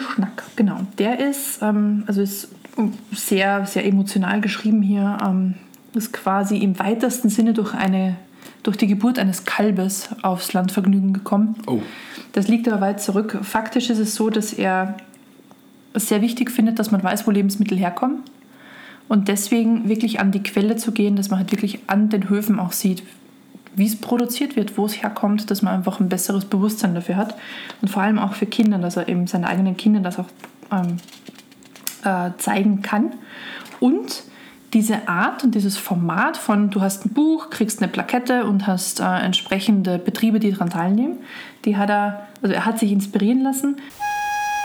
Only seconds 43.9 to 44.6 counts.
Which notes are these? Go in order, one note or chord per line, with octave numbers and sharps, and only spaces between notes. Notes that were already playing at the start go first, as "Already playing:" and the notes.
G#5